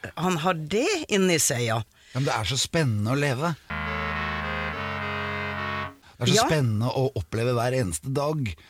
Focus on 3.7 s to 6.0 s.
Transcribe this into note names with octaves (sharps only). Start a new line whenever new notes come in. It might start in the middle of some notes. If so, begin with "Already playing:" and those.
Already playing: D#2 D#3 G#3
A4 C#5
F#4 A4
G#4 C5
F#2 C#3 G#3 A4 C#5
G#4 C5
F#4 A4